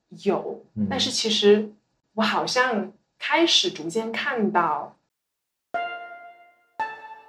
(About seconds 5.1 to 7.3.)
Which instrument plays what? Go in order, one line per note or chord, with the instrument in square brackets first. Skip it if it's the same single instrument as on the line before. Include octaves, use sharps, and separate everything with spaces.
[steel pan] F5
A5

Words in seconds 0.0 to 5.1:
有，但是其实我好像开始逐渐看到